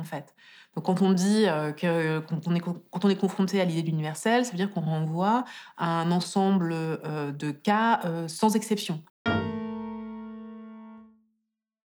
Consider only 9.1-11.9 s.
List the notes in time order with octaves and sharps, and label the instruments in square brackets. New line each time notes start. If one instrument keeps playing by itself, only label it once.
[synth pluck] A1 G2 A#3 [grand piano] A3 [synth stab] A#4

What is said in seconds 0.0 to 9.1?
en fait. Donc quand on dit euh, que quand on est, quand on est confronté à l'idée d'universel, ça veut dire qu'on renvoie à un ensemble de cas sans exception.